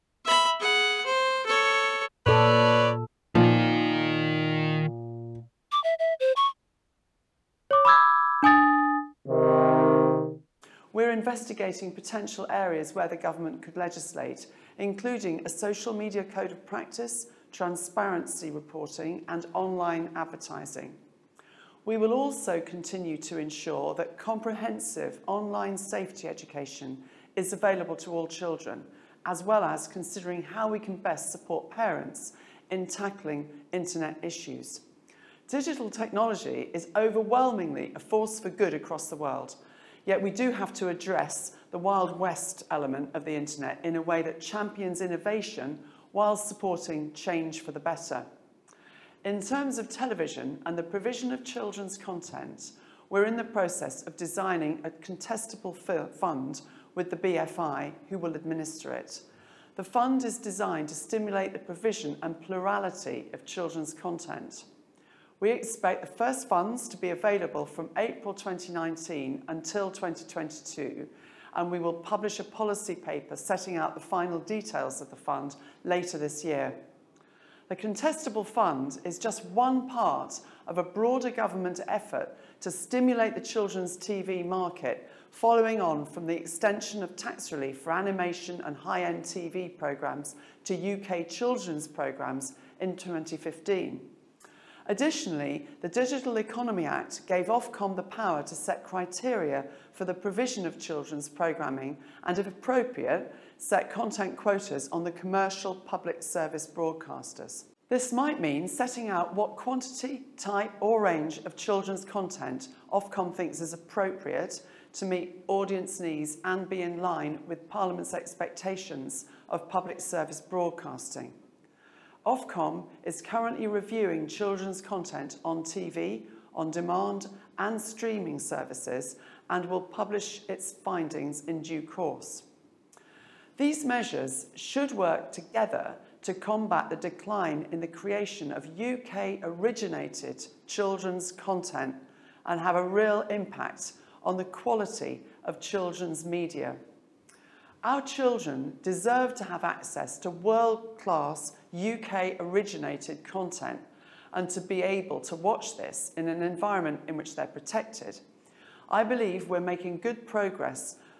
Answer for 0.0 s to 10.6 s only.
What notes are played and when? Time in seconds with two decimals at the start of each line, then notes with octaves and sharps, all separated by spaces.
0.25 E5 B5
0.60 G#4 F#5
1.05 C5
1.46 A4 C#5
2.26 A#2 A4 B4 C#5 D5
3.35 A#2 D#3 F3 D#4
5.72 D6
5.84 E5
5.99 E5
6.20 C5
6.36 C#6
7.71 C#5 D6
7.85 B5 D6 E6 G#6
8.43 D4 G#5 D#6 A6
9.28 C3 D#3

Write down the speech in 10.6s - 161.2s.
We're investigating potential areas where the government could legislate including a social media code of practice, transparency reporting, and online advertising. We will also continue to ensure that comprehensive online safety education is available to all children, as well as considering how we can best support parents in tackling internet issues. Digital technology is overwhelmingly a force for good across the world, Yet we do have to address the Wild West element of the internet in a way that champions innovation while supporting change for the better. In terms of television and the provision of children's content, we're in the process of designing a contestable fund with the BFI, who will administer it. The fund is designed to stimulate the provision and plurality of children's content. We expect the first funds to be available from April 2019 until 2022, and we will publish a policy paper setting out the final details of the fund later this year. The contestable fund is just one part of a broader government effort to stimulate the children's TV market, following on from the extension of tax relief for animation and high-end TV programmes to UK children's programmes in 2015. Additionally, the Digital Economy Act gave Ofcom the power to set criteria for the provision of children's programming and, if appropriate, set content quotas on the commercial public service broadcasters. This might mean setting out what quantity, type, or range of children's content Ofcom thinks is appropriate to meet audience needs and be in line with Parliament's expectations of public service broadcasting. Ofcom is currently reviewing children's content on TV, on demand, and streaming services and will publish its findings in due course. These measures should work together to combat the decline in the creation of UK originated children's content and have a real impact on the quality of children's media. Our children deserve to have access to world class UK originated content and to be able to watch this in an environment in which they're protected. I believe we're making good progress